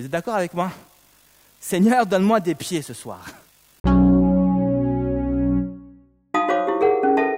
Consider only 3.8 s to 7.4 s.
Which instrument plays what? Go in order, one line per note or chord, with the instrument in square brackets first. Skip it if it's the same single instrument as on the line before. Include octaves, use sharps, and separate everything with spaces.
[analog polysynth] B1 F#3 C#4
[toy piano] D#4 F#4 F5 A5 D#6
F#4 C5 C#5 F5 D6
E4 G4
G#4 A#4 F#5
C#4
A4 B4 E5 A5